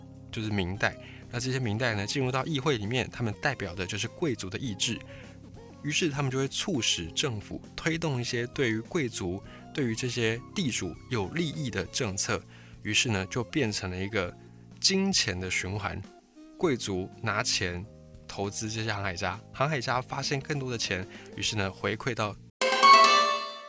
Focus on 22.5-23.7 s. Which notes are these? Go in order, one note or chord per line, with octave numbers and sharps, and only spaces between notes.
C5
G5
C#6
E5
D5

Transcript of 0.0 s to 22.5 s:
就是明代。那这些明代呢进入到议会里面，他们代表的就是贵族的意志，于是他们就会促使政府推动一些对于贵族、对于这些地主有利益的政策，于是呢就变成了一个金钱的循环，贵族拿钱。投资这些航海家，航海家发现更多的钱，于是呢回馈到